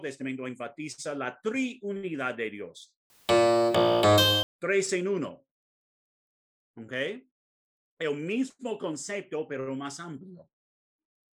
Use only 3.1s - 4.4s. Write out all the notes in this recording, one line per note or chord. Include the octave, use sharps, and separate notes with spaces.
A#2
A#1
G#2
C5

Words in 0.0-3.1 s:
Testamento enfatiza la triunidad de Dios,